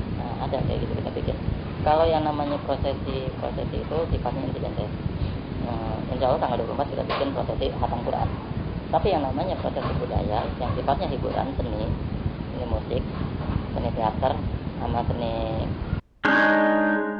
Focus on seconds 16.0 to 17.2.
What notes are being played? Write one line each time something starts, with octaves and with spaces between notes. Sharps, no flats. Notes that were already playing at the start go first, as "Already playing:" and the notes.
G#3 D4 D#4 C#5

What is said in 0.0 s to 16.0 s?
nah, ada kayak gitu kita bikin. Kalau yang namanya prosesi prosesi itu sifatnya insidental. Nah, insya Allah tanggal 24 kita bikin prosesi khatam Quran. Tapi yang namanya prosesi budaya yang sifatnya hiburan seni seni musik seni teater sama seni